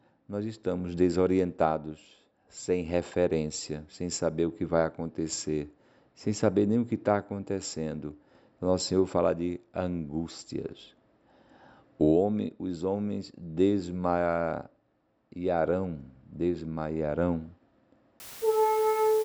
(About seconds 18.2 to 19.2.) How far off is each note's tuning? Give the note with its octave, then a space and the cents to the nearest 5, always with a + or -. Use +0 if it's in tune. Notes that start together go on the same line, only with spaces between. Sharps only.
A4 -20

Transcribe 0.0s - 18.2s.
nós estamos desorientados, sem referência, sem saber o que vai acontecer, sem saber nem o que está acontecendo. Nosso Senhor fala de angústias. O homem, os homens desmaiarão, desmaiarão